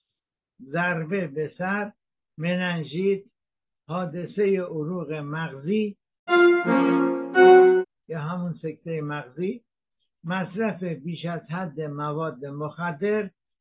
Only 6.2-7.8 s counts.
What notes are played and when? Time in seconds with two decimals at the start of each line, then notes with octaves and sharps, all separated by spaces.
6.29 F4 F5
6.65 F3 A#3 C#4
7.34 F#3 C4 F#4 F#5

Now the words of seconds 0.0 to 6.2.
ضربه به سر مننژیت حادثه عروق مغزی